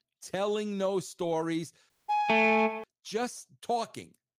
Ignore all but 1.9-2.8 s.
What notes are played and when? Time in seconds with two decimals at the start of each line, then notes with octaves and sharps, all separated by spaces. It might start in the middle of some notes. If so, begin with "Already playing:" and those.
2.09 G#5
2.30 A3